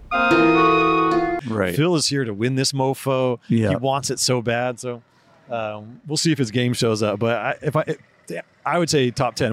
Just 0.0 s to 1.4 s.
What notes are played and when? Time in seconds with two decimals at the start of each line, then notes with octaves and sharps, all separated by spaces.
0.12 A#3 C4 F5 D#6
0.31 E3 F4 A#4
0.55 F#4 A4
1.11 F4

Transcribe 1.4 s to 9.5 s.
Right. Phil is here to win this mofo. Yeah. He wants it so bad. So um, we'll see if his game shows up. But I, if I if, I would say top ten.